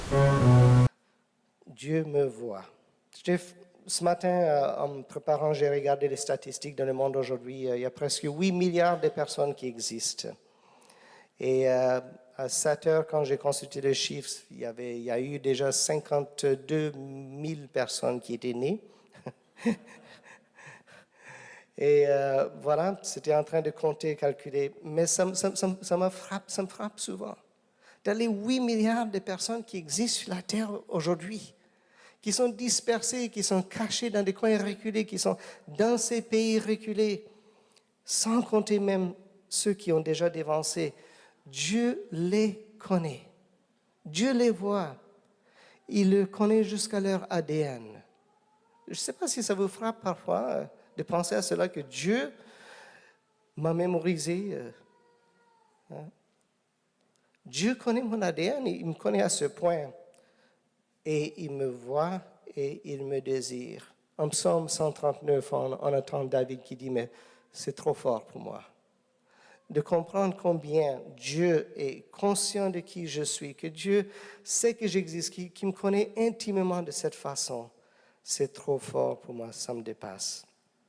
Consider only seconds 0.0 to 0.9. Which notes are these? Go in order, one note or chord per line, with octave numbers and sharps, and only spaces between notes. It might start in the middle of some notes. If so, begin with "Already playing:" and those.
C#3
B2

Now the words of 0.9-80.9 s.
Dieu me voit. Ce matin, euh, en me préparant, j'ai regardé les statistiques dans le monde aujourd'hui. Euh, il y a presque 8 milliards de personnes qui existent. Et euh, à 7 heures, quand j'ai consulté les chiffres, il y, avait, il y a eu déjà 52 000 personnes qui étaient nées. Et voilà, c'était en train de compter, calculer. Mais ça, me frappe, ça me frappe souvent. Dans les 8 milliards de personnes qui existent sur la Terre aujourd'hui, qui sont dispersées, qui sont cachées dans des coins reculés, qui sont dans ces pays reculés, sans compter même ceux qui ont déjà dévancé, Dieu les connaît. Dieu les voit. Il le connaît jusqu'à leur ADN. Je ne sais pas si ça vous frappe parfois euh, de penser à cela, que Dieu m'a mémorisé. Euh, hein. Dieu connaît mon ADN, il me connaît à ce point. Et il me voit et il me désire. En psaume 139, on, on entend David qui dit, mais c'est trop fort pour moi. de comprendre combien Dieu est conscient de qui je suis, que Dieu sait que j'existe, qui, me connaît intimement de cette façon, c'est trop fort pour moi, ça me dépasse.